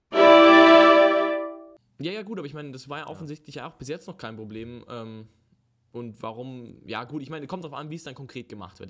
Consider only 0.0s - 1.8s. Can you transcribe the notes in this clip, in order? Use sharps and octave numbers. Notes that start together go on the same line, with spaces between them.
E4 G4 D5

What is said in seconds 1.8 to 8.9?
Ja, ja, gut, aber ich meine, das war ja offensichtlich ja auch bis jetzt noch kein Problem. Ähm, und warum, ja gut, ich meine, kommt darauf an, wie es dann konkret gemacht wird.